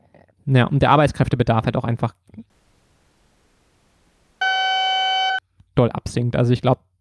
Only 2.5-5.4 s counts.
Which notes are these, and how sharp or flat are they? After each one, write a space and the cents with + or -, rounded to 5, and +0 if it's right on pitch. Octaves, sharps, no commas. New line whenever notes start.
F#5 +45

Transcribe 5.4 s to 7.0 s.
doll absinkt. Also ich glaube,